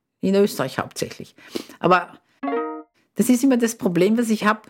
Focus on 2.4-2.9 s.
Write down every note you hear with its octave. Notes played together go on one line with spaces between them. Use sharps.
C#4 D#4 A#4 F5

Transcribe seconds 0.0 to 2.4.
in Österreich hauptsächlich. Aber